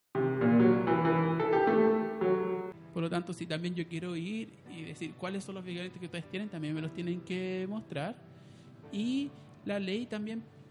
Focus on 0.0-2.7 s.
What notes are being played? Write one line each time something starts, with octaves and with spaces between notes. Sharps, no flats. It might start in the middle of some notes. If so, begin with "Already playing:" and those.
C3
A#2
F#3
E3
E3
A4
G4
A3
F#3